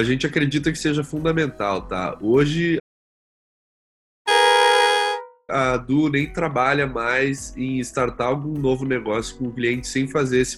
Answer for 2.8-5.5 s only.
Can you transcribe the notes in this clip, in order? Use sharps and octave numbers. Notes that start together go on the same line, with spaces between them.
G#4 A#4 B4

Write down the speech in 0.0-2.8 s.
gente acredita que seja fundamental, tá? Hoje